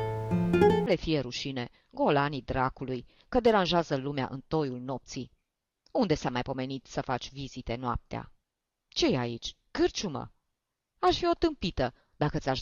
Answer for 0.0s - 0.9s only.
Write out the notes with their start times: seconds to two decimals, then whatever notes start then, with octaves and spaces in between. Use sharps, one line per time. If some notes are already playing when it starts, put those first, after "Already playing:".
Already playing: A2 A4
0.31 F3
0.53 F4
0.61 G#4
0.70 A4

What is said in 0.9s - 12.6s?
le fie rușine, golanii dracului, că deranjează lumea în toiul nopții. Unde s-a mai pomenit să faci vizite noaptea? ce e aici? Cârciumă? Aș fi o tâmpită dacă ți-aș